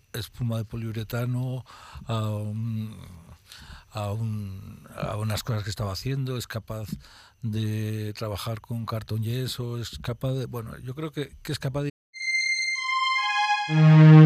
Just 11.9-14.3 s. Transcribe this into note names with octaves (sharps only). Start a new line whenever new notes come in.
C7
C6
G#5
D#3